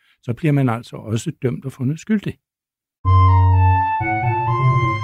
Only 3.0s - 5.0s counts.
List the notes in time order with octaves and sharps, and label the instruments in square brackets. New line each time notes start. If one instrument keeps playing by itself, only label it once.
[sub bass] F#2 [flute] C6
[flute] A#5
A5
[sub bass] A2 [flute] F#5
[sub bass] A#2 [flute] A5
[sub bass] A#2 [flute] C6
[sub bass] C3
A#2
A2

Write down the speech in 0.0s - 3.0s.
så bliver man altså også dømt og fundet skyldig.